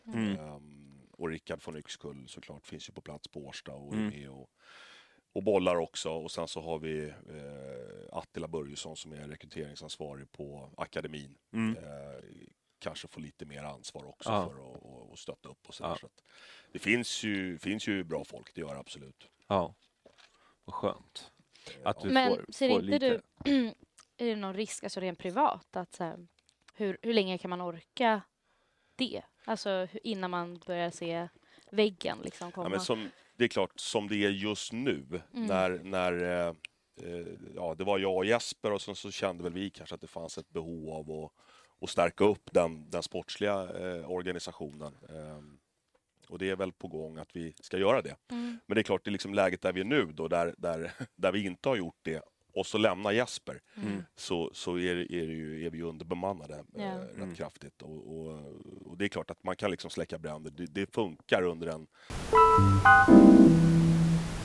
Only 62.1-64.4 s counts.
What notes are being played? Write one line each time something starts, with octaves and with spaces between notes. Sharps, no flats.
A4 B5 E6
G2
G5 C6 D#6 F#6
G3 G#3 A#3 C4 D#4 E4
E3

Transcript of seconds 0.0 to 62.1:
Mm. Ehm, och Rickard von Yxkull såklart finns ju på plats på Årsta och Mm. är med och, och bollar också. Och sen så har vi eh, Attila Börjesson som är rekryteringsansvarig på akademin. Mm. Eh, kanske får lite mer ansvar också Ja. för att och, och stötta upp och sådär. Ja. Så att det finns ju, finns ju bra folk, det gör det absolut. Ja, vad skönt. Att du Men får, ser får inte lite... du, är det någon risk, alltså rent privat, att så här, hur, hur länge kan man orka det? Alltså innan man börjar se väggen liksom komma. Ja, men som, det är klart, som det är just nu, Mm. när, när eh, eh, ja, det var jag och Jesper och sen så kände väl vi kanske att det fanns ett behov av att, att stärka upp den, den sportsliga eh, organisationen. Ehm, och det är väl på gång att vi ska göra det. Mm. Men det är klart, det är liksom läget där vi är nu då, där, där, där vi inte har gjort det och så lämnar Jesper, Mm. så, så är, är, det ju, är vi ju underbemannade Ja. eh, rätt Mm. kraftigt. Och, och, och det är klart att man kan liksom släcka bränder. Det, det funkar under en,